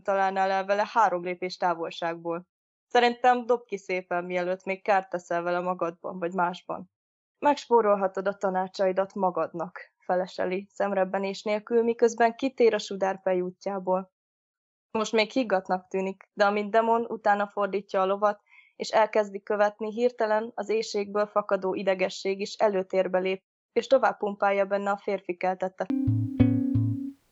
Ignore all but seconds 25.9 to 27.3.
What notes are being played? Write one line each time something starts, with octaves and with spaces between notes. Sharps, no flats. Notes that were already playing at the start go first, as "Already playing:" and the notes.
Already playing: C4 D4
A2
A2 B3 C#4
A2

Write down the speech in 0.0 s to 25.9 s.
találnál el vele három lépés távolságból. Szerintem dob ki szépen, mielőtt még kárt teszel vele magadban, vagy másban. Megspórolhatod a tanácsaidat magadnak, feleseli, szemrebbenés nélkül, miközben kitér a sudárfej útjából. Most még higgatnak tűnik, de amint Demon utána fordítja a lovat, és elkezdi követni, hirtelen az éjségből fakadó idegesség is előtérbe lép, és tovább pumpálja benne a férfi keltette